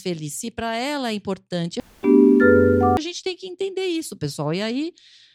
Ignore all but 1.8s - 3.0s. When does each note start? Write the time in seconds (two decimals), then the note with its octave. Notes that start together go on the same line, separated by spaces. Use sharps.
2.03 A3 B3 D4 F#4 G4
2.40 F#2 G#4 B4 F6 A6
2.81 F#5 D6